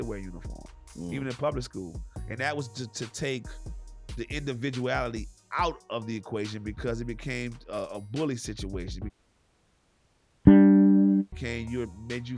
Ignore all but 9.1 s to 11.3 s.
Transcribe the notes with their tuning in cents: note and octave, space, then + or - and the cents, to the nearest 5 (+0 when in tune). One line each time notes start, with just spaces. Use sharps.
G3 +0 D4 +0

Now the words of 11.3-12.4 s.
became you made you